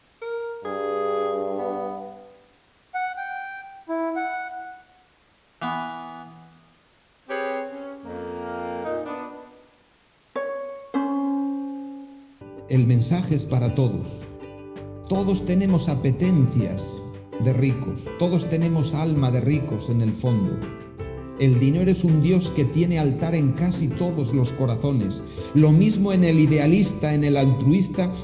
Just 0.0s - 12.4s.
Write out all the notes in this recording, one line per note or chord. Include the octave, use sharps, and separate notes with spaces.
A#4
G2 G#4
B3
F#5
G5
E4
F#5
E3 B3
C4 G4 G#4 B4 C#5
C#4
F2 A#3
A#2 D#4
B3 D4
C#5
C#4 C5